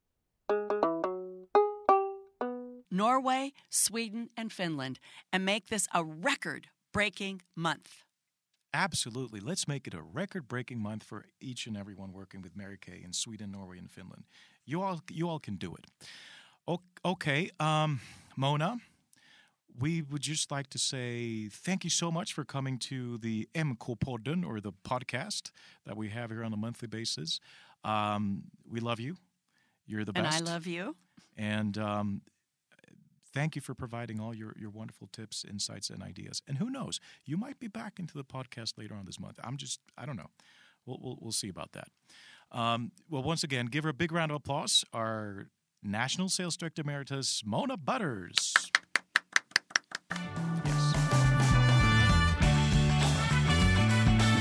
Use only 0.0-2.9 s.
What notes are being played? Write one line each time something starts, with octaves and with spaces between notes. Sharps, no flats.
G#3
G#3
E3
F#3
G#4
G4
B3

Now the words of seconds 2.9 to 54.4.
Norway, Sweden, and Finland, and make this a record-breaking month. Absolutely. Let's make it a record breaking month for each and everyone working with Mary Kay in Sweden, Norway, and Finland. You all, you all can do it. Okay, um, Mona, we would just like to say thank you so much for coming to the MK Podden or the podcast that we have here on a monthly basis. Um, we love you. You're the best. And. I love you. And um, thank you for providing all your, your wonderful tips, insights, and ideas. And who knows, you might be back into the podcast later on this month. I'm just, I don't know. We'll, we'll, we'll see about that. Um, well, once again, give her a big round of applause. Our National Sales Director Emeritus, Mona Butters.